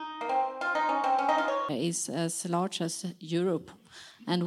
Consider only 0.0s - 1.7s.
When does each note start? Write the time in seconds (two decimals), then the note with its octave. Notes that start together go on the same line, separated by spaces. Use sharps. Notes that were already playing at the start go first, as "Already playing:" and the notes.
Already playing: D#4
0.21 A#3
0.29 C4
0.61 F4
0.75 D#4
0.89 C#4
1.04 C4
1.18 C#4
1.29 D#4
1.38 F4
1.48 C#5